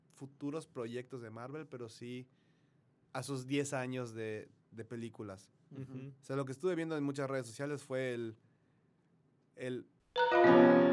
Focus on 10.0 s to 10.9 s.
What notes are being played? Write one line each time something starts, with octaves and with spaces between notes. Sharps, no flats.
B4 A#5 F#6
F4 D#5 F5 B5
C3 F3 B3 C#4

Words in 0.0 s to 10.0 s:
futuros proyectos de Marvel, pero sí a sus 10 años de, de películas. O sea, lo que estuve viendo en muchas redes sociales fue el, el...